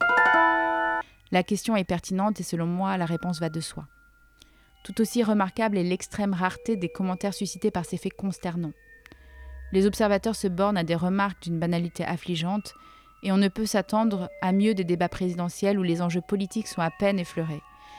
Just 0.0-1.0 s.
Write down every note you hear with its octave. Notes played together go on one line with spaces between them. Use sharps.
F5
B4
A5
F#5
E4